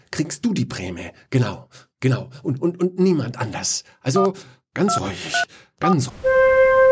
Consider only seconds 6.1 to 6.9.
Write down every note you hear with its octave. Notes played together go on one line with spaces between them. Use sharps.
C5